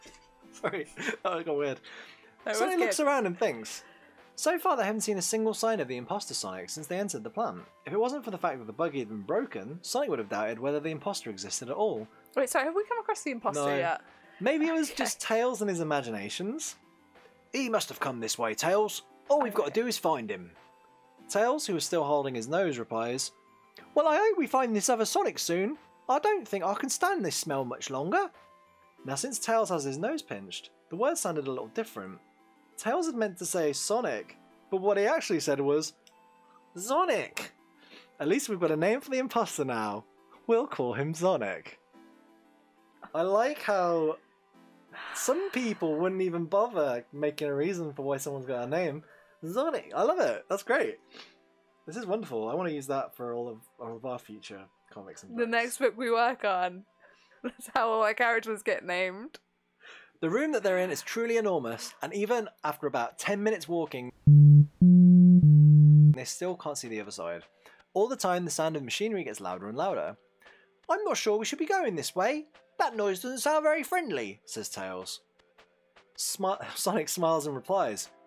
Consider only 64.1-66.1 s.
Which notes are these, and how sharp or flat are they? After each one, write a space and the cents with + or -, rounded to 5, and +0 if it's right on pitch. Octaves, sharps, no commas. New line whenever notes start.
D3 -5
F3 +40
D3 +30